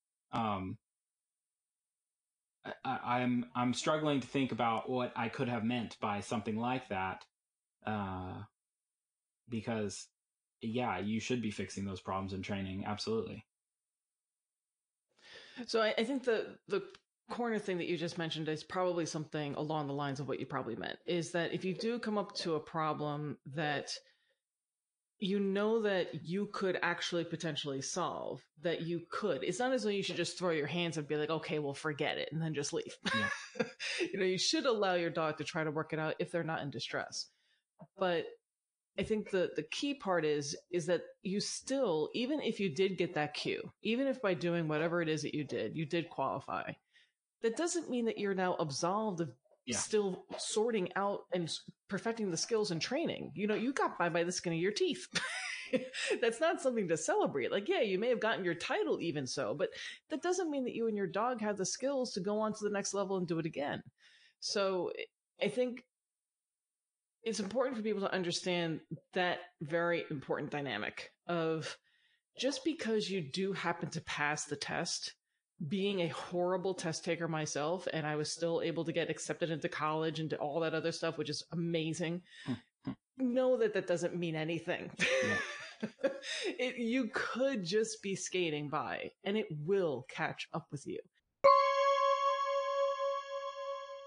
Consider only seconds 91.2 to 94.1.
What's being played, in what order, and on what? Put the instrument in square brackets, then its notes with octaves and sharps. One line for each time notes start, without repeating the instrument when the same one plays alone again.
[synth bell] C#5 C6 C#6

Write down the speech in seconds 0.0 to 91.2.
Um, I, I'm I'm struggling to think about what I could have meant by something like that, uh, because yeah, you should be fixing those problems in training. Absolutely. So I, I think the the corner thing that you just mentioned is probably something along the lines of what you probably meant. Is that if you do come up to a problem that you know that you could actually potentially solve, that you could. It's not as though you should just throw your hands and be like, okay, well, forget it, and then just leave. Yeah. you know, you should allow your dog to try to work it out if they're not in distress. But I think the the key part is is that you still, even if you did get that cue, even if by doing whatever it is that you did, you did qualify, that doesn't mean that you're now absolved of Yeah. still sorting out and perfecting the skills and training. You know, you got by by the skin of your teeth. That's not something to celebrate. Like, yeah, you may have gotten your title even so, but that doesn't mean that you and your dog have the skills to go on to the next level and do it again. So I think it's important for people to understand that very important dynamic of just because you do happen to pass the test, being a horrible test taker myself, and I was still able to get accepted into college and to all that other stuff, which is amazing. Hmm. know that that doesn't mean anything. Yeah. it, you could just be skating by and it will catch up with you